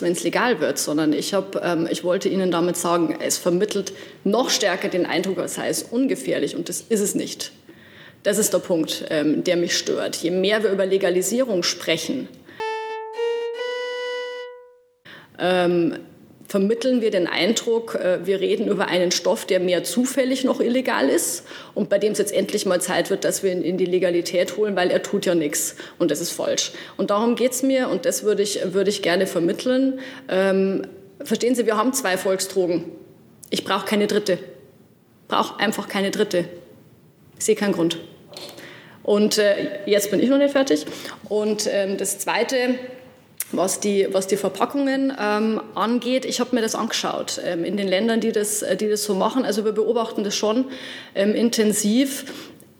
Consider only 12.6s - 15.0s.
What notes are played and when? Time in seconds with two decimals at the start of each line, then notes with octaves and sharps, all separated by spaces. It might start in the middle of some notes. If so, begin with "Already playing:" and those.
Already playing: A4
13.15 A#4
13.55 B4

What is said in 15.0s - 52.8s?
ähm, vermitteln wir den Eindruck, äh, wir reden über einen Stoff, der mehr zufällig noch illegal ist und bei dem es jetzt endlich mal Zeit wird, dass wir ihn in die Legalität holen, weil er tut ja nichts und das ist falsch. Und darum geht es mir und das würde ich, würde ich gerne vermitteln. Ähm, verstehen Sie, wir haben zwei Volksdrogen. Ich brauche keine dritte. Brauche einfach keine dritte. Ich sehe keinen Grund. Und äh, jetzt bin ich noch nicht fertig. Und ähm, das Zweite, was die, was die Verpackungen ähm, angeht, ich habe mir das angeschaut ähm, in den Ländern, die das, äh, die das so machen. Also wir beobachten das schon ähm, intensiv.